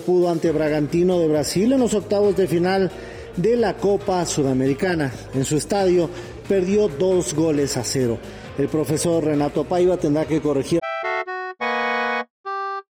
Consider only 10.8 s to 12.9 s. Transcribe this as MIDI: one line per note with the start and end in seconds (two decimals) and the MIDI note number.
10.83 11.02 76
10.83 11.02 79
11.04 11.21 66
11.04 11.21 69
11.04 11.21 76
11.04 11.21 77
11.27 11.51 66
11.61 12.21 58
11.61 12.21 71
11.61 12.21 75
11.61 12.21 78
11.61 12.21 80
11.61 12.21 85
12.46 12.79 67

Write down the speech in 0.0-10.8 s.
pudo ante Bragantino de Brasil en los octavos de final de la Copa Sudamericana. En su estadio perdió dos goles a cero. El profesor Renato Paiva tendrá que corregir